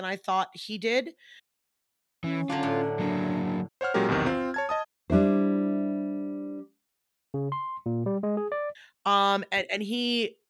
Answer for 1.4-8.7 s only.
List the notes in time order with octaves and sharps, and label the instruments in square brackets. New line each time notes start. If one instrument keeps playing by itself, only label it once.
[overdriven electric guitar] E3 [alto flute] C#4
[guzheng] D3 F#3 D4 [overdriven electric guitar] F4
[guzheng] A2
[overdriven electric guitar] F#3 A#3 [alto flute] D4
[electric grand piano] C5 C#5 F#5 F6
A#2 F#3 G#3 C#4 G4 A#4
B1 E2 C3 D#3
C4 F4
C#5 A5 G#6
D#5 A5 D#6
[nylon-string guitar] G3 D4 E4 C5
[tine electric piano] C#3
C6
A#2
G3
G#3
G#4
D5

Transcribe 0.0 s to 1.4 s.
than I thought he did.